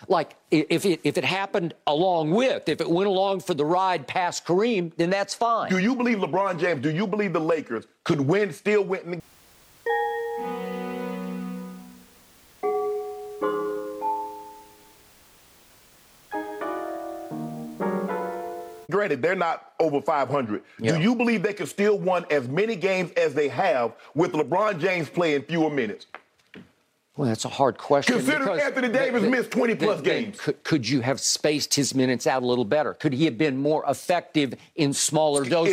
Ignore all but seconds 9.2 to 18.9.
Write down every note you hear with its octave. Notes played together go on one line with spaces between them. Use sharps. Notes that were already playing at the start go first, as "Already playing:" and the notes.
A#4 G#5
F#3 B3
G#4 F#5
D#4 G#4 C5 C6 D#6
A5
D#4 G#4 G#5 G#6
E4 F#4 D5 D#5 F5 F#5
D#3 A#3
F#3 G3 D4 G#4 A#4 C#5
F4 A4 B4 F5